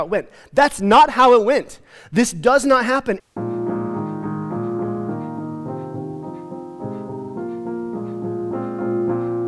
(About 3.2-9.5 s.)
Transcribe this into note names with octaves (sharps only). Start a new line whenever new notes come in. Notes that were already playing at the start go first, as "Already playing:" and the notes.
A#2 F3 G#3 D#4
A#2 F3 G#3 D#4
D#3 G#3 D#4
D#3 G#3 D#4
A#2 F3 G#3
A#2 F3 G#3
D#3 A#3 D#4
D#3 A#3 D#4
C3 D#3 C4 F4
C3 D#3 C4 F4
F3 C4 D#4
F3 C4 D#4
C3 G#3 C4 D#4
C3 G#3 C4 D#4
F3 A#3 F4
F3 A#3 F4
A#2 F3 G#3
A#2 F3 G#3
A#2 G#3 C4 F4
A#2 G#3 C4 F4
A#2 F3 C4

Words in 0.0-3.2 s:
it went. That's not how it went. This does not happen.